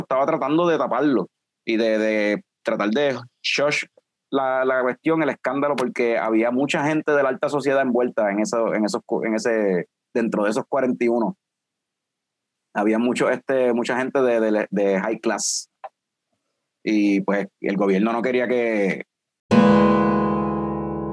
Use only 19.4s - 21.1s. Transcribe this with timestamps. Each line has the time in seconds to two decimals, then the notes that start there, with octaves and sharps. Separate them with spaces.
19.51 D2 E3 G#3 A#3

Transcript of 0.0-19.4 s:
estaba tratando de taparlo y de, tratar de shush la, la, cuestión, el escándalo, porque había mucha gente de la alta sociedad envuelta en eso, en esos, en ese, dentro de esos 41. Había mucho, este, mucha gente de, de, high class. Y pues el gobierno no quería que,